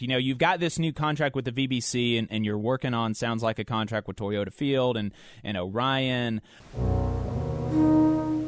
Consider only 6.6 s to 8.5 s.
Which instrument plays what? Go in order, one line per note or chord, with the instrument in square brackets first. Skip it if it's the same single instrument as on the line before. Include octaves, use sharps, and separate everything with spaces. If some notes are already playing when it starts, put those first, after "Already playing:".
[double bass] B1 F#2
D#2 B2
[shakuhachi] D#4